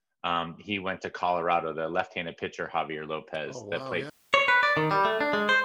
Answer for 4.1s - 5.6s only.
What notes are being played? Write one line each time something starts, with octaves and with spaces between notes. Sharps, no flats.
C#5
B4
D5
D#3
G3
A3
D4
G#3
C5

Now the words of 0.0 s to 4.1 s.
Um, he went to Colorado. The left-handed pitcher Javier Lopez oh, that wow, played yeah.